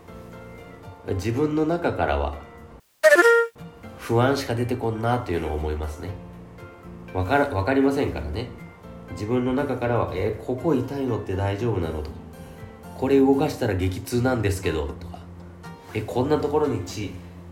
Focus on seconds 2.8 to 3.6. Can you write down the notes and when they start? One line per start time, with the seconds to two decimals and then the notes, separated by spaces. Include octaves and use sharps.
3.04 D#5
3.10 D5
3.17 F4
3.23 A#4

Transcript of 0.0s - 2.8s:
自分の中からは